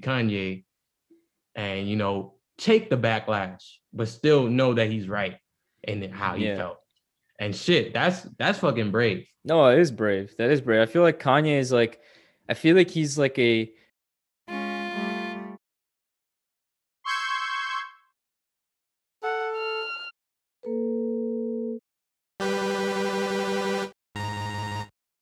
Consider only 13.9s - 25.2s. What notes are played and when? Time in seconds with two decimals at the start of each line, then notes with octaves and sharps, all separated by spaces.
14.48 G#3 C#4 F4
14.92 G3 A3
17.04 C6 C#6 E6 G6 G#6
19.23 A4 F#5
19.56 F6
20.63 A#3 A4 B4
22.40 G3 G4 B4
24.15 G#2 A#5